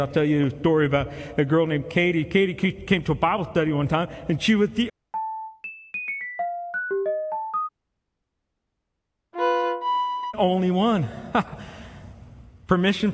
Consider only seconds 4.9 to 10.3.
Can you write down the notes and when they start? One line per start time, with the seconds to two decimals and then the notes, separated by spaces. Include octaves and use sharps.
5.14 A5
5.64 E7
5.94 D#7
6.08 C#7
6.21 B6
6.39 F5
6.74 F#6
6.91 G4
7.06 D#5
7.32 A5
7.54 D#6
9.35 F4 B4
9.82 B5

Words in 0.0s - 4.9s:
I'll tell you a story about a girl named Katie. Katie came to a Bible study one time, and she was the